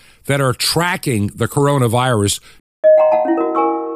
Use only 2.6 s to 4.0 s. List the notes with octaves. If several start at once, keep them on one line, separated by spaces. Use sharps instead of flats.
D#5
F#5 G5 A#5 C6
F5 F#5 A5
C#4 E4
F#4 A#4
A#4 G#5 C#6 E6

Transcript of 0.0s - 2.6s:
that are tracking the coronavirus